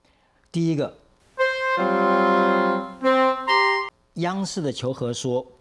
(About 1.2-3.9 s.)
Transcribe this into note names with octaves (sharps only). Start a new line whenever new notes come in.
C5
F#3 G3 C4 F4
C4
G4 A#5 C6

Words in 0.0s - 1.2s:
第一个，